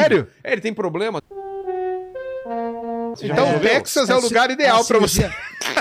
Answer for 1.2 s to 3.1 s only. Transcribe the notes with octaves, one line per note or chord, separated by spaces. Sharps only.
G4
F#4
C5
A#3
A#3